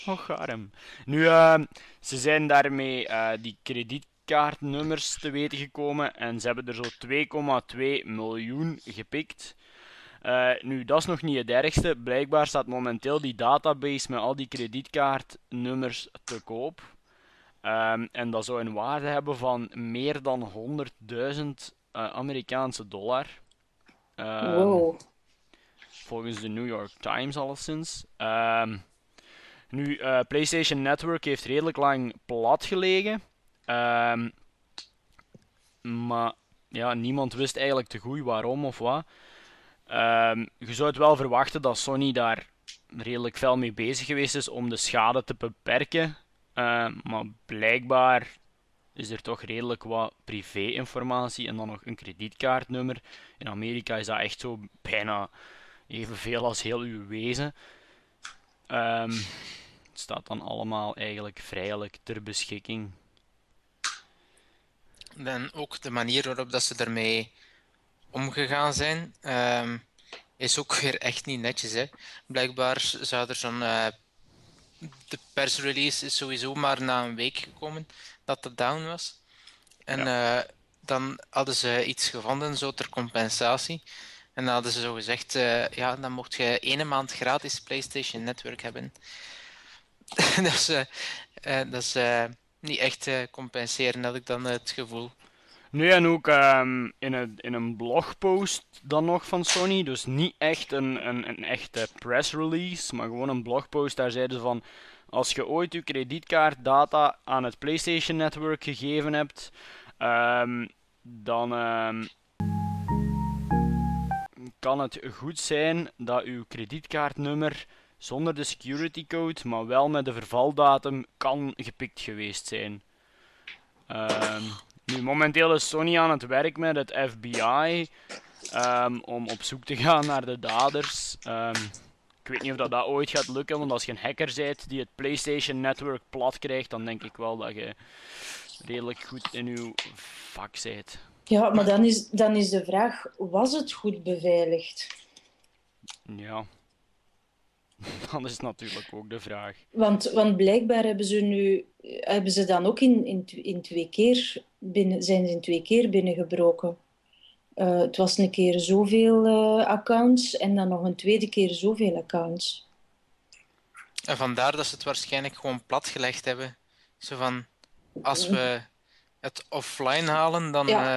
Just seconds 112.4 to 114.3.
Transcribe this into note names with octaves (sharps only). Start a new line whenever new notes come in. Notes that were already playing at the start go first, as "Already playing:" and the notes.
Already playing: G2 E3 G#3 G#5
C#2 C#3 E3 G#3 A#5
C#2 C#3 F3 A#3 G#5
G5